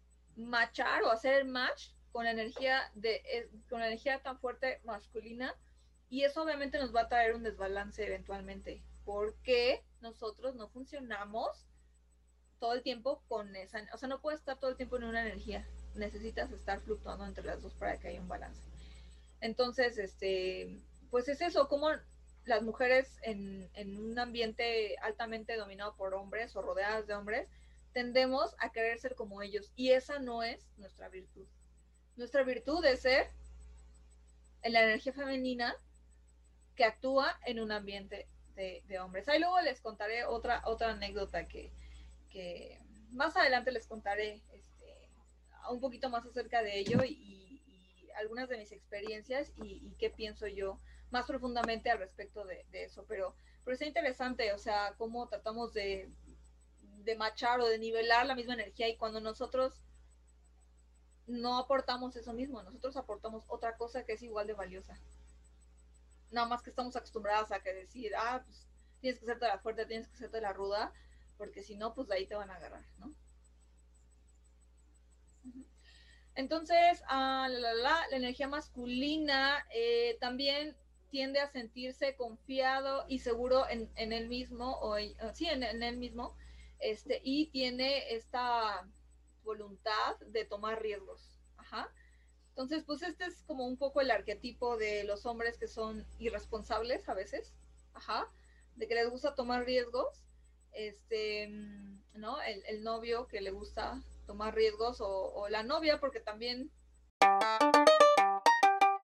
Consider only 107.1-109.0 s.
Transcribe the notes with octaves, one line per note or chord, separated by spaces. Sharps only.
G3
A3
D4
D4
D#5
D5
G3
A#5
G4
G4